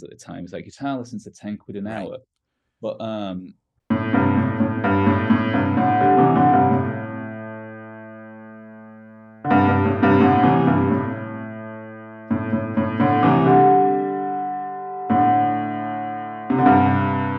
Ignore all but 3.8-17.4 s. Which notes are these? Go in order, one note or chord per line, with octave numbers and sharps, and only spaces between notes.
A2
G2 C3
A2
A2
G2
A2
A2
G2 C3
A2 D3
D3 G3
C3 E3
A2 D3
G2 C3
A2
D3
G2 C3
G2
A2
G2 C3
A2 D3
C3 E3
G2 C3
A2
A2
A2
A2
A2 D3
C3 E3
D3 G3
A2 D3
C3
D3
G2 C3